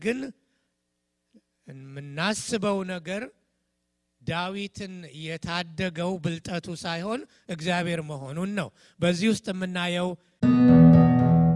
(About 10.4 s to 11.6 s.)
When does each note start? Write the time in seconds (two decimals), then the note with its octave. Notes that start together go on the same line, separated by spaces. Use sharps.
10.43 B2 B3
10.68 E2
10.93 B2
11.19 E2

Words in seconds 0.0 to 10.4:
ግን የምናስበው ነገር ዳዊትን የታደገው ብልጠቱ ሳይሆን እግዚአብሔር መሆኑን ነው። በዚህ ውስጥ የምናየው